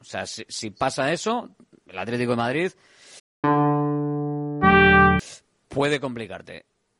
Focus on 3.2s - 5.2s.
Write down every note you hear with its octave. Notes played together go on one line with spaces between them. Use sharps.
D3
E1 F#3 A3 G4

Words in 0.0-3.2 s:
O sea, si, pasa eso, el Atlético de Madrid